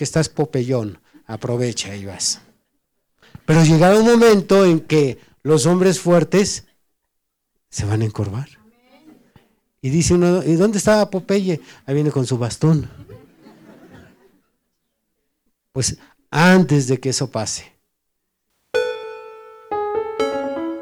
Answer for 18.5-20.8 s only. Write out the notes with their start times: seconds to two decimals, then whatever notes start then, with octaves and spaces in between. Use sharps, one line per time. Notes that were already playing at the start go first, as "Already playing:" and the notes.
18.74 A4 B4
19.71 G#4
19.95 A4
20.20 C#4 A4
20.32 C#4
20.44 C#4
20.56 E4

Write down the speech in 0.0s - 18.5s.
estás popellón, aprovecha y vas. Pero llegará un momento en que los hombres fuertes se van a encorvar. Y dice uno, ¿y dónde estaba Popeye? Ahí viene con su bastón. Pues antes de que eso pase.